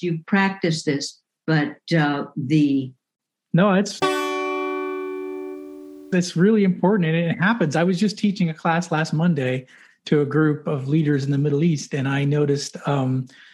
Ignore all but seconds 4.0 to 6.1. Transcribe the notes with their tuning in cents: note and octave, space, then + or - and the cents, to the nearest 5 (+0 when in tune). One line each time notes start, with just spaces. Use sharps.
D4 +0 F#4 +25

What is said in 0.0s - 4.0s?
you've practiced this, but uh, the No, it's